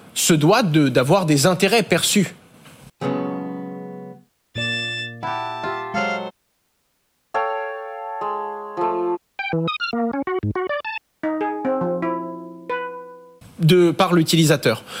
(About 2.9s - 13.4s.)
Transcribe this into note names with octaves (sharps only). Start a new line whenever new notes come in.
C#3 F#3 G#3 B3 C#4
A#2 A#3 D5 A6 E7
E4 G4 F#5 A5
F4 G4 E5
F#3 G#3 A4 C5 F5
A4 C#5 F5 G5
G#3
F3 A3
G5
E3
D#6
F6
A#3
C#4
F#4
G#2
F#4
D5
A5
D#4
G#4
C4
F3
E4
B4